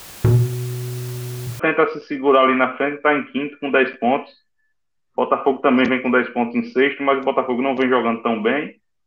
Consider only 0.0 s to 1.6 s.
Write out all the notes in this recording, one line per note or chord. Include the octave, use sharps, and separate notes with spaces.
B2